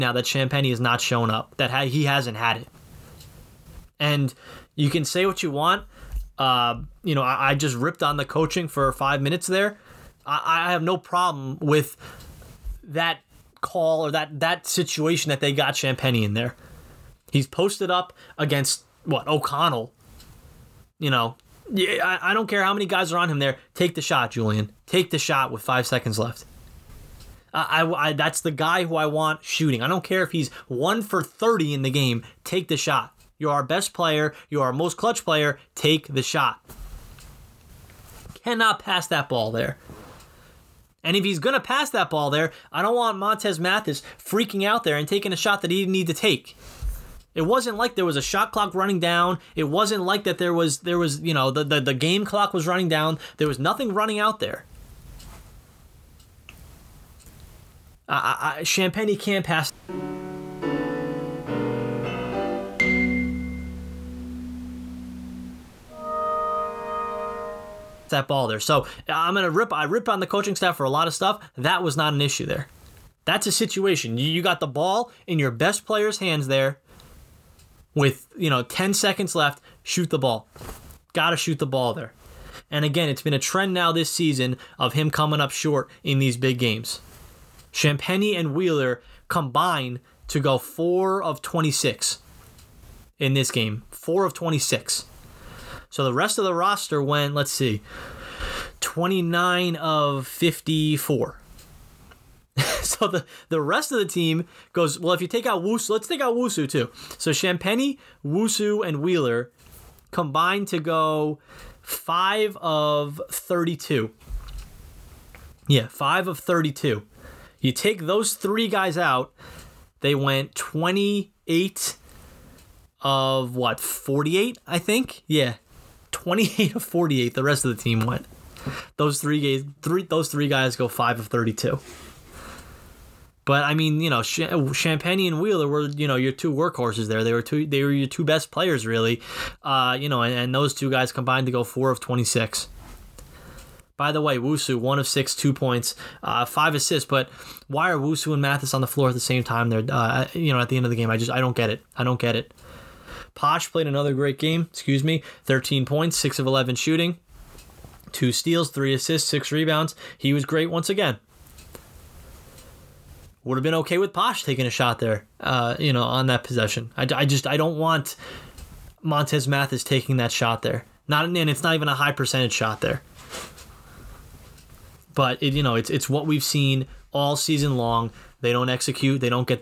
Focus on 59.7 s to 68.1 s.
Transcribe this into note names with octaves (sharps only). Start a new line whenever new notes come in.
D3 F#3
D3 E3 B3 C#4 A4 B4
B2 D3 G#3 A#3 B3 D4
B1 B3 F5 D#6 E7 F#7
G3 B3 D4 F4 G4
D2 F#3 B3 C7
G#3 A#3 D#5